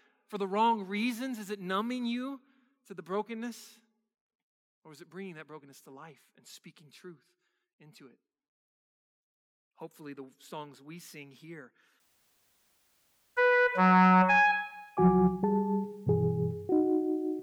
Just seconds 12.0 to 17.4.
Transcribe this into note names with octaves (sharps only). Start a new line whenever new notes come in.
B4
F#3
G#5
C#2 F3 F#3 F#4 G#5 D6
G3 G#4 A5
G2 B2 E3 G#4
D#4 F#4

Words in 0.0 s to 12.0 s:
for the wrong reasons? Is it numbing you to the brokenness? Or is it bringing that brokenness to life and speaking truth into it? Hopefully, the songs we sing here